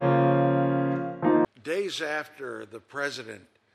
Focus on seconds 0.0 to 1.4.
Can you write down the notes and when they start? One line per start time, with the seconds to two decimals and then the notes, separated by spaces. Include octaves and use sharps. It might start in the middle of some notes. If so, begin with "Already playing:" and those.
Already playing: C#3 F3 A#3 C#4
1.22 F3 A#3 D#4